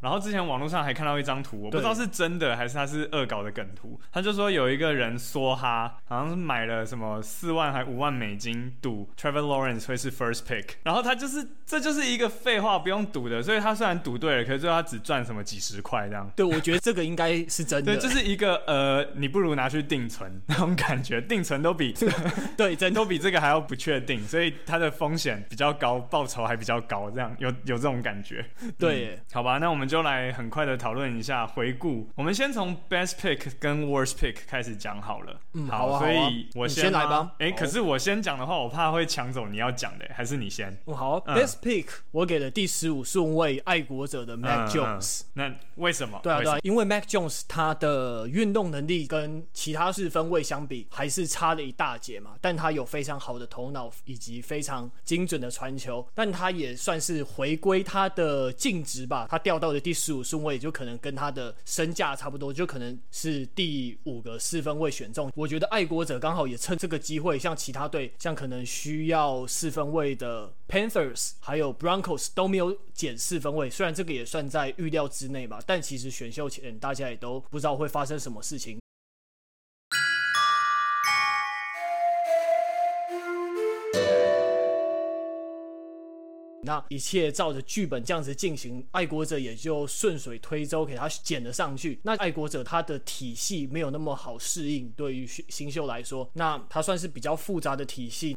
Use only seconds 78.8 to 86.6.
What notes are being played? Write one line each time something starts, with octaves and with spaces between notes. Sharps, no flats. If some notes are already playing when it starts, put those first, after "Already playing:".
F6 F#6 G#6 B6 D#7 F#7
D6 A#6
G#5 C#6 A#6 B6 C#7
F5
E5
F5
F4
A4
E4 F#4 B4 D5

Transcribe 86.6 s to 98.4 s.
那一切照着剧本这样子进行，爱国者也就顺水推舟给他捡了上去。那爱国者他的体系没有那么好适应，对于新秀来说，那他算是比较复杂的体系。